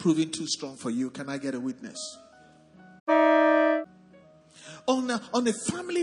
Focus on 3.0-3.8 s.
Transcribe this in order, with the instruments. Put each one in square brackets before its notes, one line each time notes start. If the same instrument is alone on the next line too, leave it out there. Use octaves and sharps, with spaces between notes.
[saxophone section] D#4 D5 E5